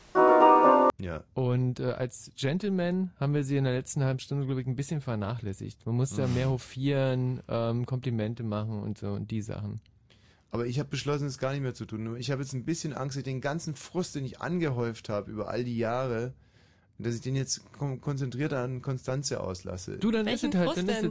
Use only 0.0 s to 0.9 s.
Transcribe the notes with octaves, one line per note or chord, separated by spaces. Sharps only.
B3 D#4 E4 F#4
F4 A#4 C#6
B3 D#4 G4 A#5
C4 D4 F4 C5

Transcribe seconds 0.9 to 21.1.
Ja. Und äh, als Gentleman haben wir sie in der letzten halben Stunde, glaube ich, ein bisschen vernachlässigt. Man muss da Mhm. mehr hofieren, ähm, Komplimente machen und so und die Sachen. Aber ich habe beschlossen, es gar nicht mehr zu tun. Nur ich habe jetzt ein bisschen Angst, dass ich den ganzen Frust, den ich angehäuft habe über all die Jahre, dass ich den jetzt kon konzentriert an Konstanze auslasse. Du, dann Welchen ist es halt, Frust dann ist denn?